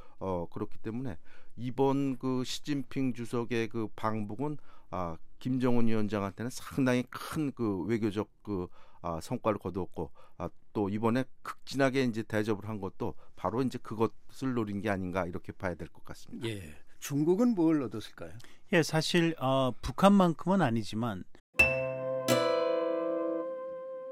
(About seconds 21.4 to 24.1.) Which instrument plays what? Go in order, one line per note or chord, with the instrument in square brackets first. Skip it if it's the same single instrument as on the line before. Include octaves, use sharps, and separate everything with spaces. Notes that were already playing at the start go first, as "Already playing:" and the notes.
[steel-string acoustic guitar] C3 [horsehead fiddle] C5 [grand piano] E7
[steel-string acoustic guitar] E4 B4 D5